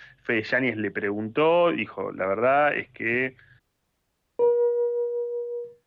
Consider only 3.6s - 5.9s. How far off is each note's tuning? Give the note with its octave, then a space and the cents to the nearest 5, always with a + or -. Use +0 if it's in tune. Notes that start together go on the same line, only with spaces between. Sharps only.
A#4 +45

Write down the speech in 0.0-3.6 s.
Fede Yáñez le preguntó, dijo, la verdad es que